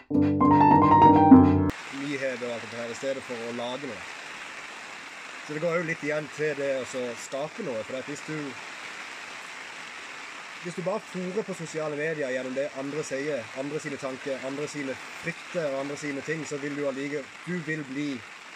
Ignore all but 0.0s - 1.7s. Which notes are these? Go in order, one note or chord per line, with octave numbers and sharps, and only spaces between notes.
G2 D3
G2 D3 C6
A#5
A5
G2 D#3 A#5
C6
A#5
G2 D#3 A#5
G5
F#2 D3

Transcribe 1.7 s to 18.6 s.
nyheter og alt det her i stedet for å lage noe. Så det går jo litt igjen til det å skape noe. For at hvis du hvis du bare fòrer på sosiale medier gjennom det andre sier, andre sine tanker, andre sine frykter og andre sine ting, så vil du allike Du vil bli